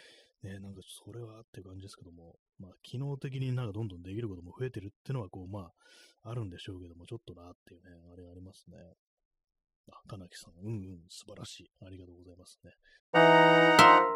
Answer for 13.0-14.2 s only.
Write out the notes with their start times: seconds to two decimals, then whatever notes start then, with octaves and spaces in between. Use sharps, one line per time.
13.15 E3 D#4 F#5 A#5
13.79 F3 A#4 E5 C6